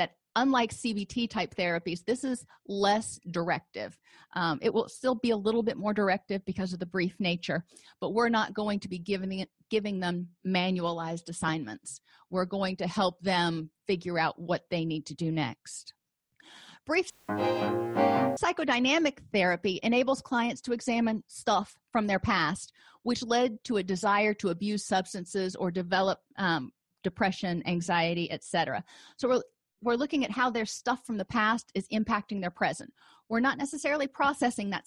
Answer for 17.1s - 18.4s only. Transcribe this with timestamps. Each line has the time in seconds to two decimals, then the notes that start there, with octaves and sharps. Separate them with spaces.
17.29 G#2
17.38 A#2 D#4 G#4 C5 G5
17.61 G#2
17.67 A#2
17.95 G#2 A#3 C#4 G4
18.15 C3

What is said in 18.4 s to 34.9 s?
psychodynamic therapy enables clients to examine stuff from their past, which led to a desire to abuse substances or develop um, depression, anxiety, etc. So we're we're looking at how their stuff from the past is impacting their present. We're not necessarily processing that